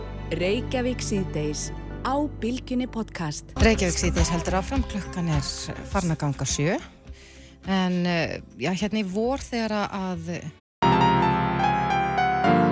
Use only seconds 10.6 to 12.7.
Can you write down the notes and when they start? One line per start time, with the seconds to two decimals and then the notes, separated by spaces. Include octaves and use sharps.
10.82 C#2 C3 F3 A#5
10.92 A5
11.01 A#5
11.22 A5
11.59 G5
11.64 G#5
11.90 G5
12.18 F#5
12.44 G2 D3 F3 A#3 F5